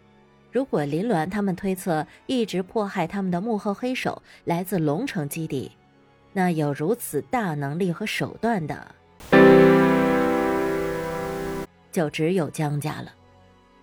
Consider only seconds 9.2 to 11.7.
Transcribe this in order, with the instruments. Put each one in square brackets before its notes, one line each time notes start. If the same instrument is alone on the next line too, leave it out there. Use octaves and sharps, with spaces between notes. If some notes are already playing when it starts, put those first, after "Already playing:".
[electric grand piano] E3 G3 C4 G4 A6